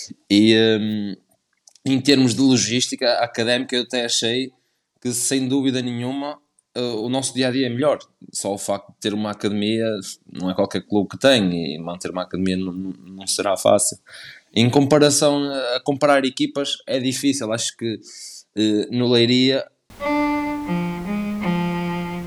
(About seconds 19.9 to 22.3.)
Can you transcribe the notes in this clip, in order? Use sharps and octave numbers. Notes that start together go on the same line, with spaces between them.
D4
F3
G#3
F3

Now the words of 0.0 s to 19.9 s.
E um, em termos de logística, a académica eu até achei que sem dúvida nenhuma o nosso dia a dia é melhor. Só o facto de ter uma academia não é qualquer clube que tem e manter uma academia não, não será fácil. Em comparação a comparar equipas é difícil. Acho que uh, no Leiria